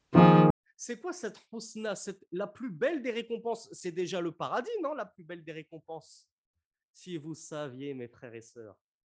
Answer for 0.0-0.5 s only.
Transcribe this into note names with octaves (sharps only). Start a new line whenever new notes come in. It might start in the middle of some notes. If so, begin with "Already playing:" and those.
D#3 F3 A#3 D#4 G#4